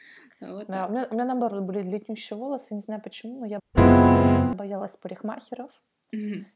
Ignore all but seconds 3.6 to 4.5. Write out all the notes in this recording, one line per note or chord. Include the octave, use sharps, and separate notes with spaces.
F#2 C#3 G#3 B3 C4 E4 F4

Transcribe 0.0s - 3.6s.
Вот да, у меня, у меня наоборот были длиннющие волосы, не знаю почему, но я